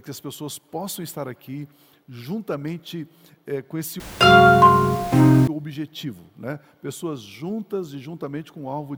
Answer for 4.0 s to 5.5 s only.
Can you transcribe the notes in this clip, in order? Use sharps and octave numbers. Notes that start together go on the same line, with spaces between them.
C2 F#2 G#3 F#4 F5 F6
C6
C3 F3 D#4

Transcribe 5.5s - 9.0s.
objetivo. Né? Pessoas juntas e juntamente com o alvo